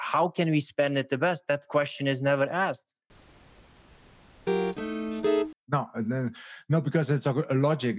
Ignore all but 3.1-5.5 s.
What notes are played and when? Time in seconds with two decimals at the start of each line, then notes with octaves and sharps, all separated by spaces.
4.47 F#3 F4 G4 A#4
4.77 A3 D#4
5.23 D#4 G#4 A4 E5